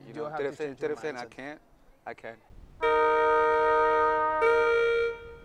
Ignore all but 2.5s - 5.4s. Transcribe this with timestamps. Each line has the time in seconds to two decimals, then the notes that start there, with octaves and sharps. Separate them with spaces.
2.83 D#4 A#4
4.42 A#4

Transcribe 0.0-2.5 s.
You You know, have to saying, change instead your of saying I can't, I can.